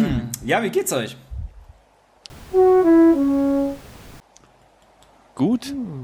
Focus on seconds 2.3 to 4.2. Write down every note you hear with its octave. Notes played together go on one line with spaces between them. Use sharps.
F#4
E4
C#4